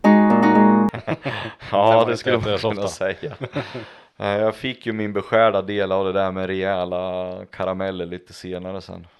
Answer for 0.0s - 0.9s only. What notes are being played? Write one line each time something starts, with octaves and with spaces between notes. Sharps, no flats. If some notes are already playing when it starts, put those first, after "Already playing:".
G#3 D#4 F#4
A#2
D#4 F#4
G#3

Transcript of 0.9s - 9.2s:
ja, det skulle man kunna säga. Jag fick ju min beskärda del av det där med rejäla karameller lite senare sen.